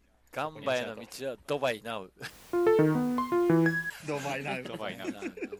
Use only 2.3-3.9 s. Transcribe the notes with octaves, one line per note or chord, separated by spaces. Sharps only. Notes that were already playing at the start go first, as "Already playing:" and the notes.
F4
A4
D#3
B3
C6
F4
E3
G#6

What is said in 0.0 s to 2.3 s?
ガンバへの道はドバイナウ。